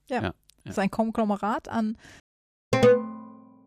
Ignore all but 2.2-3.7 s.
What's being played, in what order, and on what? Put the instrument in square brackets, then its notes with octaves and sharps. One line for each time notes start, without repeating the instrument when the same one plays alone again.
[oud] C4
B3